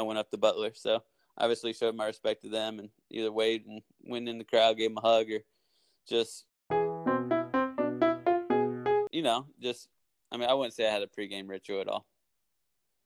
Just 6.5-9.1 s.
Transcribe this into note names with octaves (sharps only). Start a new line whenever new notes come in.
E3 G#4
B2 C4
E4
C4
B2 D4
E4
F4
B2 G#4
G#4